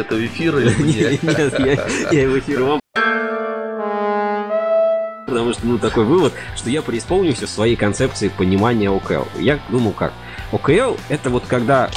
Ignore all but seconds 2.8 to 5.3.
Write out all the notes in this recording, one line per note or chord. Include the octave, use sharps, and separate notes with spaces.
A3 A#3 D5 G6
G#3
E5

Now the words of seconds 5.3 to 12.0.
потому что, ну, такой вывод, что я преисполнился в своей концепции понимания OKL. Я думал как? OKL это вот когда